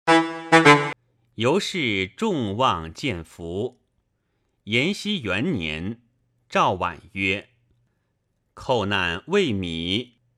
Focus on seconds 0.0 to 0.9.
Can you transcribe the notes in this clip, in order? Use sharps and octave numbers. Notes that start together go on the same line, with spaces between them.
E3
E3
D3